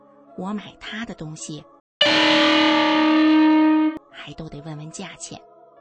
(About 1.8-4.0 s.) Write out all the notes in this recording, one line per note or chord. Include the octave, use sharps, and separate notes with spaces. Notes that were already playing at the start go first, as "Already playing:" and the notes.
D#4 D5